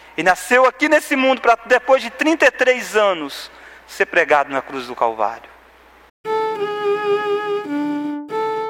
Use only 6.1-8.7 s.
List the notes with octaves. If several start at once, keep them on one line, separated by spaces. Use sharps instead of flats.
A4
G#4
D4
A4